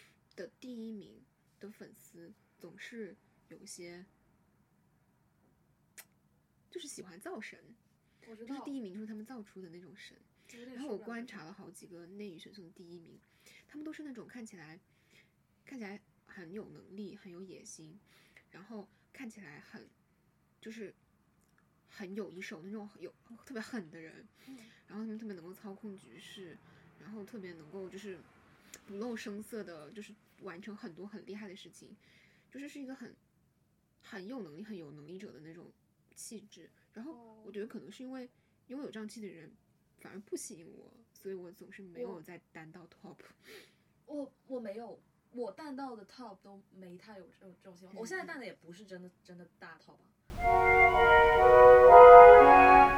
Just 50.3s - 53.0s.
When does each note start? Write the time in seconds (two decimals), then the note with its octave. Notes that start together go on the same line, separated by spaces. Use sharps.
50.37 F#4 A#4 F5
50.86 A#4 D#5 F#5 B5
51.36 F#4 B4 D#5
51.85 G#4 B4 F5 A#5
52.34 C#4 F#4 C#5 G#5